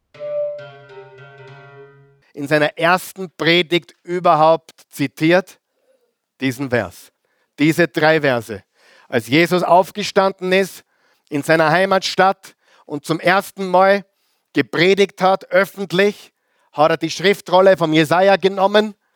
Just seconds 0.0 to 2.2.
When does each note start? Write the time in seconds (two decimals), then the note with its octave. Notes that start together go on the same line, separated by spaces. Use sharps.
0.14 D3
0.58 C#3
0.89 C3
1.18 C#3
1.38 C3
1.47 C#3